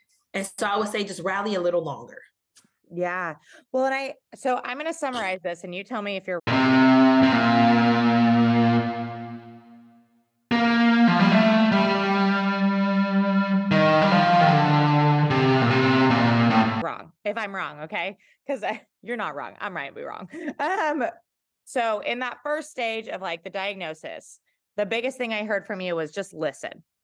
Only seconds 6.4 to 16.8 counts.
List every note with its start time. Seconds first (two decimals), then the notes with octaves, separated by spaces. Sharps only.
6.48 A#2
6.52 C3
7.23 C3
7.32 A#2
10.52 A#3
11.07 F3
11.20 G3
11.32 A3
11.72 G3
13.71 D#3
14.02 G3
14.12 F3
14.41 D#3
14.50 D3
15.31 C3
15.62 A#2
15.71 C3
16.10 A#2
16.50 A2